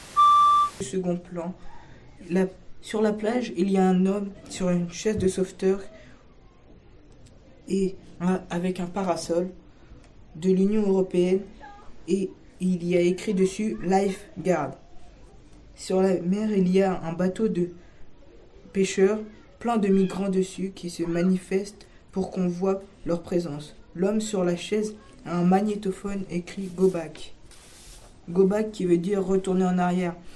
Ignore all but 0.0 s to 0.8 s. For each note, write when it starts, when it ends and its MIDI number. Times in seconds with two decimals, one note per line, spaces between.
0.17 0.64 86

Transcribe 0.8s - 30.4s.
second plan. sur la plage, il y a un homme sur une chaise de sauveteur et avec un parasol de l'Union européenne et il y a écrit dessus Lifeguard. Sur la mer, il y a un bateau de pêcheurs, plein de migrants dessus qui se manifestent pour qu'on voit leur présence. L'homme sur la chaise un magnétophone écrit Go back. Go back qui veut dire retourner en arrière.